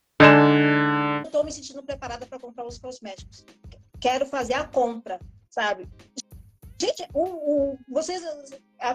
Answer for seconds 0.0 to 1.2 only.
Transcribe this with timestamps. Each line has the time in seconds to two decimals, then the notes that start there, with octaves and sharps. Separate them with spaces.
0.20 D3 G#3 D4 D#4 G#6 E7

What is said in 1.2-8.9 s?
eu tô me sentindo preparada para comprar os cosméticos. Quero fazer a compra, sabe? Gente, o, o, vocês, a